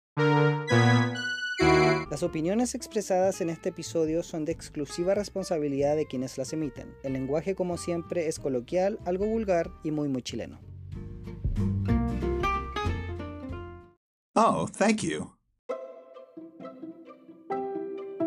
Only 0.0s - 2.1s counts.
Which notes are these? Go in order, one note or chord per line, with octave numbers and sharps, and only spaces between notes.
D3 A#4
A#2 B3 G#6 B6
F#6
D#2 E4 F#4 C7 D7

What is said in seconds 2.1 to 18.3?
Las opiniones expresadas en este episodio son de exclusiva responsabilidad de quienes las emiten. El lenguaje, como siempre, es coloquial, algo vulgar y muy muy chileno. Oh, thank you.